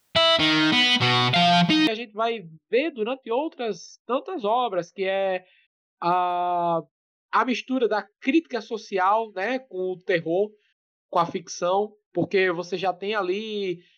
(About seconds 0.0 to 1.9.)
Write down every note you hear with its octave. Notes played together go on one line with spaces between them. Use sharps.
E4
D#3
B3
B2 B3
F3 F5
D#4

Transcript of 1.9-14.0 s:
a gente vai ver durante outras tantas obras, que é a, a mistura da crítica social, né, com o terror, com a ficção, porque você já tem ali